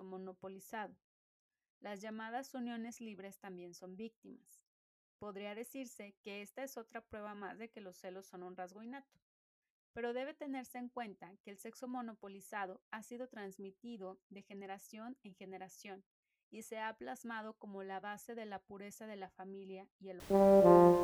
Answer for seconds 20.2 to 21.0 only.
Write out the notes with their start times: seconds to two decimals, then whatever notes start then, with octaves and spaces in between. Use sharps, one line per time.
20.30 G3
20.63 F3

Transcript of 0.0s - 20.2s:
monopolizado. Las llamadas uniones libres también son víctimas. Podría decirse que esta es otra prueba más de que los celos son un rasgo innato. Pero debe tenerse en cuenta que el sexo monopolizado ha sido transmitido de generación en generación y se ha plasmado como la base de la pureza de la familia y el